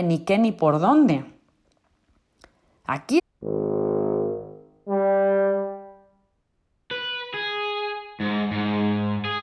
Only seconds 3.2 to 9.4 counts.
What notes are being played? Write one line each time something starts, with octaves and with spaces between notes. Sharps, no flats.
G#1
G3
B4
G#4
G#2
G#2
G#4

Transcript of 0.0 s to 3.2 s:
ni qué ni por dónde. Aquí